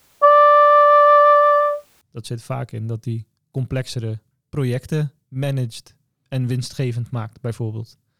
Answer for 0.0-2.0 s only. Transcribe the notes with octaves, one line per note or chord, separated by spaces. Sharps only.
D5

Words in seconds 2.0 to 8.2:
Dat zit vaak in dat die complexere projecten managt en winstgevend maakt, bijvoorbeeld.